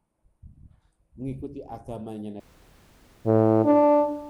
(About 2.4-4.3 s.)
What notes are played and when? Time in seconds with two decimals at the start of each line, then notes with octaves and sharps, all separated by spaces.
3.26 A2
3.65 D4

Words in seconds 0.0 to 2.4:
mengikuti agamanya